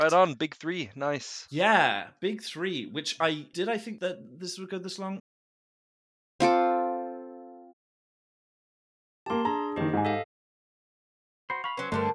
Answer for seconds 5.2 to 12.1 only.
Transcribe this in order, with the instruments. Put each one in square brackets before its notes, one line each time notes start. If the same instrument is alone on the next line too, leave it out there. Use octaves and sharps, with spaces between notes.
[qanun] C4 F4 A4 D6
[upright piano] A#3 G4 [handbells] A5 C6
[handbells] D4 G#4 [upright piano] A#5
[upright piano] F#1 D#3 [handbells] G4 C5 D#5
[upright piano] G#2 G#5
[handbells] A4 D#5 F5
[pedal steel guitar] F#4 C5 [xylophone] B5 C6
[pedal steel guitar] F5 B5 [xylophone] C#6
[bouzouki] F#3 C#4 [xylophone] B4 [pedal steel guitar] C5
[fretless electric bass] G2 A3 [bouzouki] D3 G3 D4 [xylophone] A#4 C6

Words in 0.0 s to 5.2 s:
right on. Big three, nice. Yeah, big three. Which I did. I think that this would go this long.